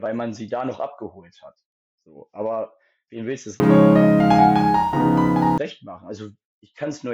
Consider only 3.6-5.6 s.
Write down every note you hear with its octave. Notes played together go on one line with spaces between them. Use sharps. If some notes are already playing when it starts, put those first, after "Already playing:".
Already playing: C#3 F3 G#3 D#4
C#5
D#5
F5
G#5
F#5
G#5
A#5
C#3 F3 B3 D#4 A#5
B5
G#5
A#5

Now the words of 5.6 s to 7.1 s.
recht machen? Also ich kann es nur